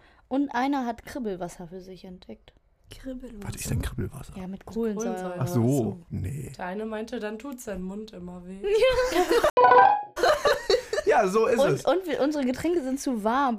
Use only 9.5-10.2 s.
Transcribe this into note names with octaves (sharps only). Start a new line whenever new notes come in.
B4
F#5
B4
G5
G#5